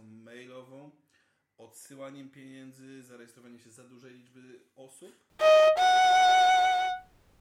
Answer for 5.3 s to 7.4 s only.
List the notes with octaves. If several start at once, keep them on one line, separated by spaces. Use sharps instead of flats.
D#5
F#5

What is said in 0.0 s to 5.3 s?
mailową, odsyłaniem pieniędzy, zarejestrowaniem się za dużej liczby osób.